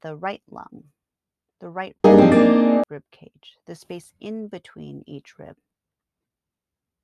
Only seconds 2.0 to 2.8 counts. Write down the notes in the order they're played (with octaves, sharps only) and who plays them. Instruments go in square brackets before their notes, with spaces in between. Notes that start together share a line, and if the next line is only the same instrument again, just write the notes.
[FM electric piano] G2 A#3 G4 [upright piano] D4 D#4 G#4
[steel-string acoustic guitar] F3 C4
[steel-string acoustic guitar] A#3 C4 [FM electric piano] D5